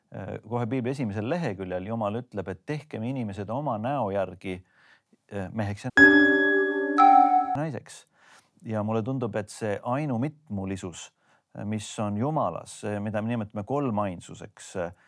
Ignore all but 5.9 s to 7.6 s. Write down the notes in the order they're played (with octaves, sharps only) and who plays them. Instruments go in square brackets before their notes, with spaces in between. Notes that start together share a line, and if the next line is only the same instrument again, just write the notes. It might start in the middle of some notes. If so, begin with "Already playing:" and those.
[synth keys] C#4 D4 [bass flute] G4 [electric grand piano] G#6
[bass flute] F#5 [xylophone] G5 E6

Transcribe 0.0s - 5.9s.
kohe piibli esimesel leheküljel Jumal ütleb, et tehkem inimesed oma näo järgi äh, meheks ja